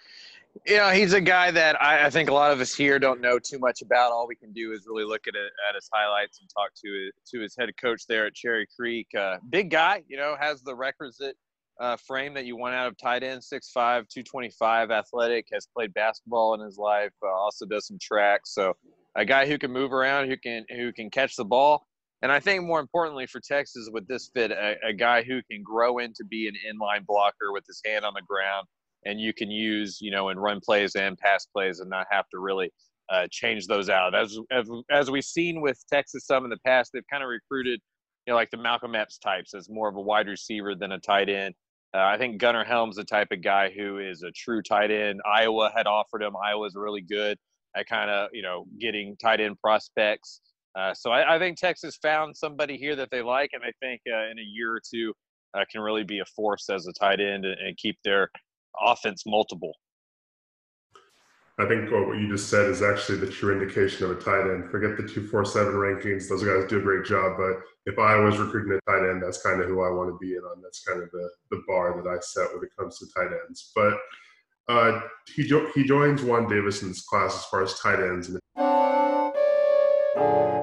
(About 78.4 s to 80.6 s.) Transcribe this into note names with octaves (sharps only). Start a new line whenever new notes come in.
C4 D4 C#5 F#5
C#5 D5
F#2 A#2 D3 G#4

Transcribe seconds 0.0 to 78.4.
you know, he's a guy that I, I, think a lot of us here don't know too much about. All we can do is really look at it, at his highlights and talk to to his head coach there at Cherry Creek. Uh, big guy, you know, has the requisite uh, frame that you want out of tight end, 6'5", 225, athletic, has played basketball in his life, uh, also does some track. So a guy who can move around, who can who can catch the ball. And I think more importantly for Texas with this fit, a, a guy who can grow into be an inline blocker with his hand on the ground and you can use you know in run plays and pass plays and not have to really uh, change those out. As, as as we've seen with Texas some in the past, they've kind of recruited you know like the Malcolm Epps types as more of a wide receiver than a tight end. Uh, I think Gunnar Helm's the type of guy who is a true tight end. Iowa had offered him. Iowa's really good at kind of you know getting tight end prospects. Uh, so I, I, think Texas found somebody here that they like, and I think uh, in a year or two uh, can really be a force as a tight end and, and keep their offense multiple. I think what you just said is actually the true indication of a tight end. Forget the 247 rankings. Those guys do a great job. But if I was recruiting a tight end, that's kind of who I want to be in on. That's kind of the, the bar that I set when it comes to tight ends. But uh, he, jo- he joins Juan Davison's class as far as tight ends in the